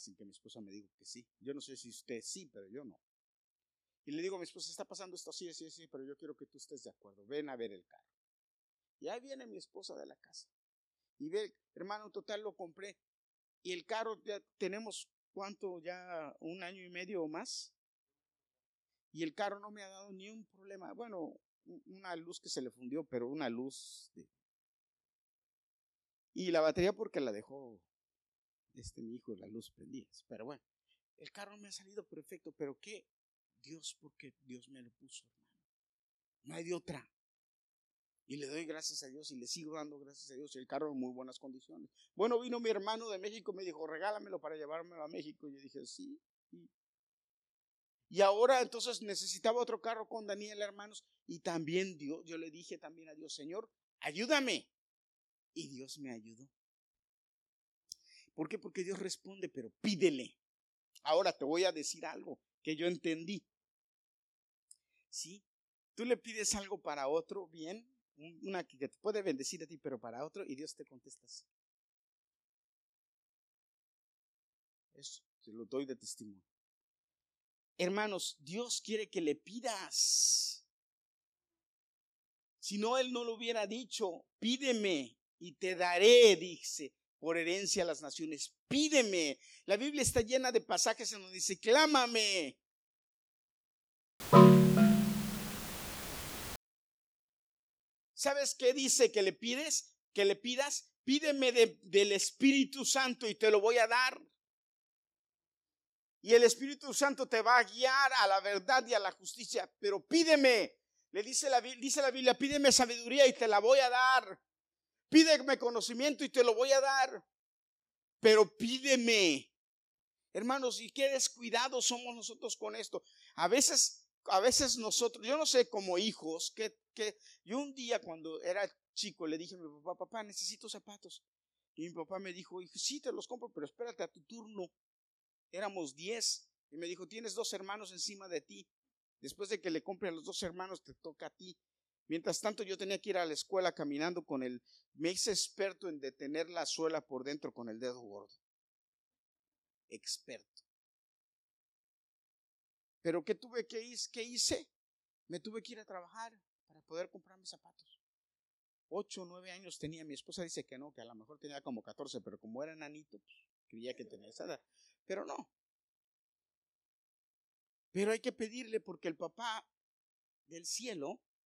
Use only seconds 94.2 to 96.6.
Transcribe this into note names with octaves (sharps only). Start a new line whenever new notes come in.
D3 F#3 A3 F#4 C6
G#3